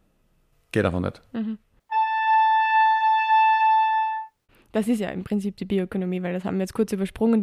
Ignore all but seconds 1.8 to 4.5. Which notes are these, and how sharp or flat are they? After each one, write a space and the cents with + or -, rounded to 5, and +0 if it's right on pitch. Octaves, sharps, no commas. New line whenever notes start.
A5 +0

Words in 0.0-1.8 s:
geht einfach nicht. Mhm.